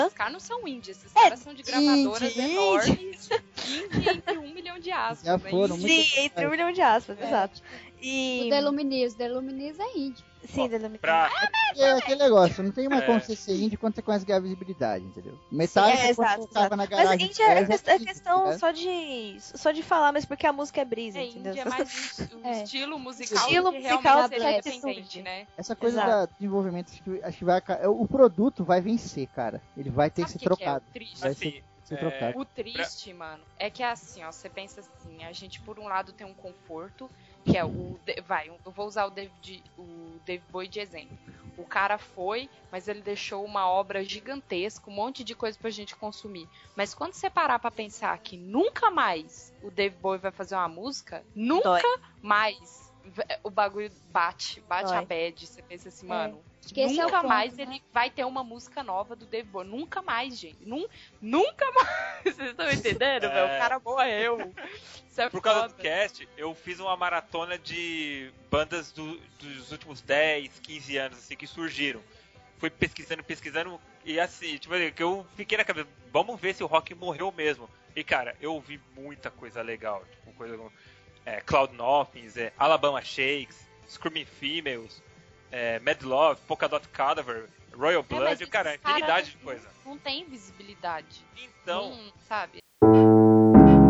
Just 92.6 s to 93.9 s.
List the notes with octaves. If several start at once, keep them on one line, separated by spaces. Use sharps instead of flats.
A2 A3 E4
C#2 C#3 E3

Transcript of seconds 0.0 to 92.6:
Esses caras não são indie, esses caras são de gravadoras indie, enormes. Indie entre um milhão de aspas. Já né? foram muito Sim, entre um milhão de aspas, É. exato. E. O The Lumineers. The Lumineers é indie. Sim, The Lumineers. Pra, É aquele negócio, não tem mais É. como você ser indie quando você conhece a visibilidade, entendeu? Metade é, é, exato, você tava exato. na Mas garagem. indie é, casa, é indie, questão né? só de. só de falar, mas porque a música é brisa, É, entendeu? indie é mais um, um É. estilo musical Estilo que musical realmente da você pessoa. entende, né? Essa coisa da desenvolvimento, acho que, acho que vai. é, O produto vai vencer, cara. Ele vai ter Sabe que o ser que que é o trocado. triste? Vai assim, ser, é, trocado. O triste, mano, é que é assim, ó, você pensa assim, a gente por um lado tem um conforto, que é o vai, eu vou usar o David, o David Bowie de exemplo. O cara foi, mas ele deixou uma obra gigantesca, um monte de coisa pra gente consumir. Mas quando você parar pra pensar que nunca mais o David Bowie vai fazer uma música, nunca Dói. mais o bagulho bate, bate Dói. a bad, você pensa assim, É. mano, Acho que esse é o nunca ponto, mais né? ele vai ter uma música nova do David Bowie. Nunca mais, gente. Nun, nunca mais. Vocês estão entendendo, É. velho? O cara morreu. É Por causa do cast, eu fiz uma maratona de bandas do- dos últimos 10, 15 anos, assim, que surgiram. Fui pesquisando, pesquisando, e assim, tipo, que eu fiquei na cabeça, vamos ver se o rock morreu mesmo. E cara, eu ouvi muita coisa legal, tipo, coisa como é, Cloud Nothings, é, Alabama Shakes, Screaming Females, é, Mad Love, Polka Dot Cadaver, Royal É, Blood, esses cara, infinidade de não- coisa. Não tem visibilidade. Então, Não, sabe?